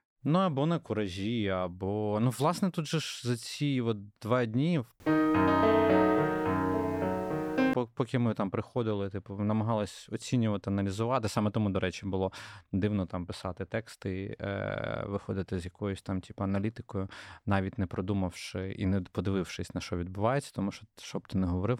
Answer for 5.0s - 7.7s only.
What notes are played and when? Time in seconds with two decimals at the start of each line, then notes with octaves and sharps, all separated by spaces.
5.06 D#3 D#4
5.34 F#2
5.48 D#4
5.63 A3
5.89 F#3 D#4
6.18 D#3
6.45 F#2
6.74 A3
7.02 F#3
7.30 D#3
7.58 C4